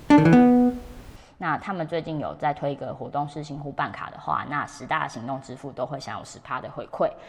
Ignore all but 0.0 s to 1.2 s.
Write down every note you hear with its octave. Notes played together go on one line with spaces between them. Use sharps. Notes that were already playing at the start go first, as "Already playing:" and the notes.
D4
D#3
E3
B3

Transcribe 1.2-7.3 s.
那他们最近有在推一个活动是新户办卡的话，那十大行动支付都会享有十趴的回馈，